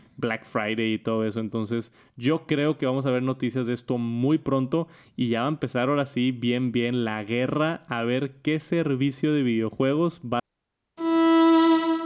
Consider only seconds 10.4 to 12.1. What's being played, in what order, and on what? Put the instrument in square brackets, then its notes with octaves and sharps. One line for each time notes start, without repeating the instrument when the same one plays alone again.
[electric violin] E4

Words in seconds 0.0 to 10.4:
Black Friday y todo eso. Entonces, yo creo que vamos a ver noticias de esto muy pronto y ya va a empezar ahora sí bien, bien la guerra a ver qué servicio de videojuegos va